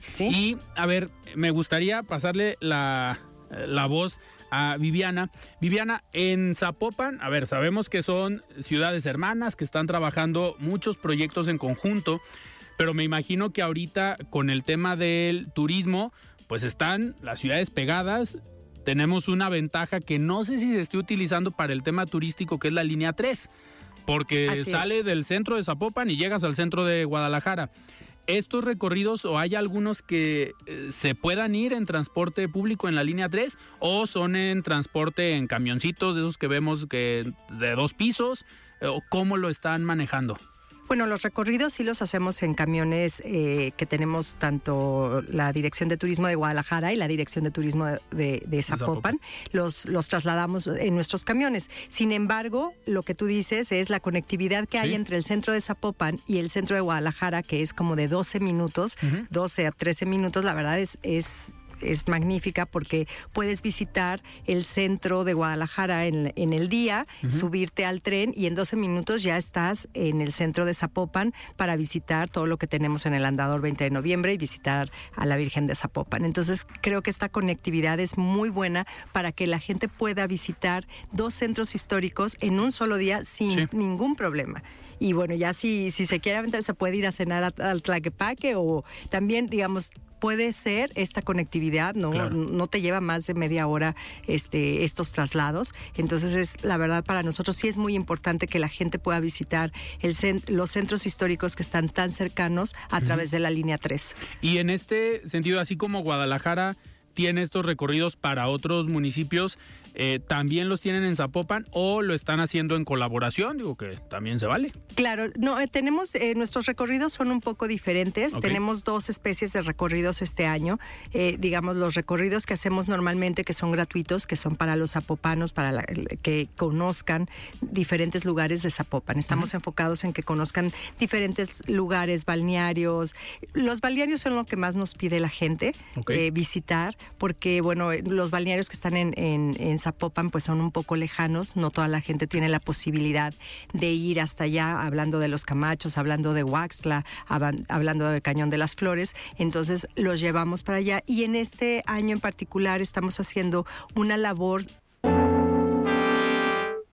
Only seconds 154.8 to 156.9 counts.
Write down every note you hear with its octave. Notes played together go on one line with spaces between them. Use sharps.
F2 F3 B3 C#4 D4 A4 A5
G3 G#3 G4